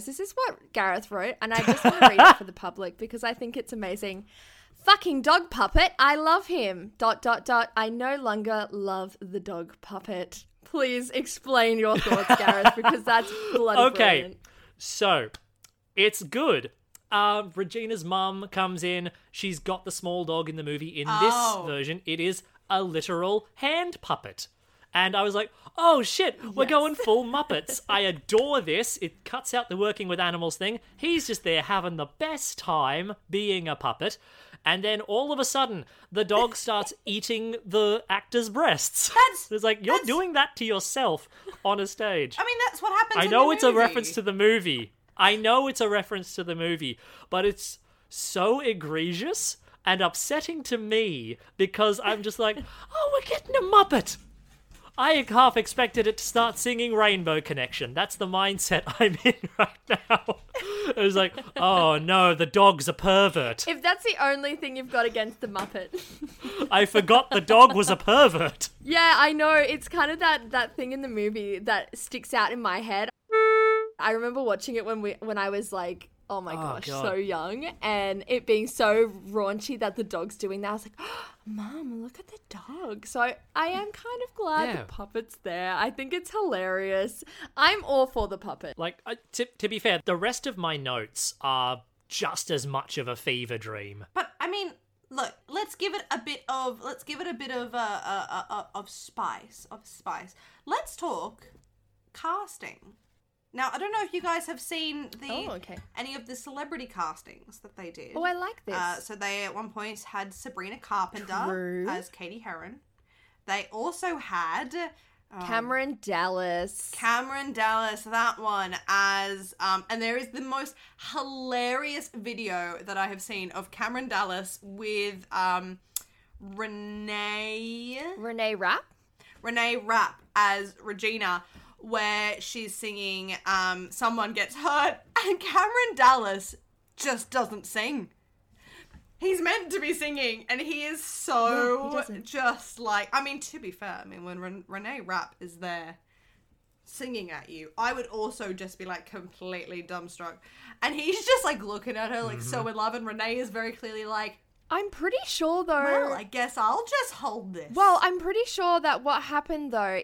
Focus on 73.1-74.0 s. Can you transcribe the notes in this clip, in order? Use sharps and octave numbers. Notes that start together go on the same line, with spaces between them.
A4